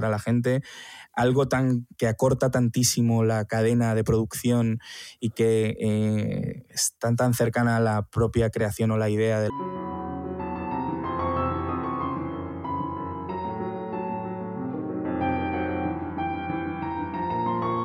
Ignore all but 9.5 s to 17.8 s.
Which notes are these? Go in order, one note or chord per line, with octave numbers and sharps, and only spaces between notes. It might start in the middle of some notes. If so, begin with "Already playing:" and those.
Already playing: C#3 B5
F#3
E2
E2
C#3
F#3
E2 A5
E2 A5
C3 A#5
E3
F2 C6
F2 C#6
C3 E6
E3
F2 D#6
F2 C#6
C#3 C6
E3
F#2
F#2
C#3 B5
E3
F#2
F#2
F#3 A#5
A2
F#3
A2
F#3 A5
A2
F#3
A2
C3
D#3
F#3
F2
C3 G5
D#3
F#3 F#5
F2
E3
G2
E3 G5
G2
E3
G2
E3 A#5
G2
F3 A#5
A#2 A#5
F3 C6
A#2 C#6